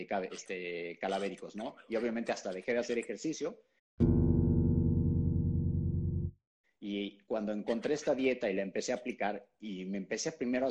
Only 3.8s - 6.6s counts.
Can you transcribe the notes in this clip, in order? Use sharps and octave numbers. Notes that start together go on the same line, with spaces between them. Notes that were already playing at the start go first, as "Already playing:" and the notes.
F#1 E2 A#2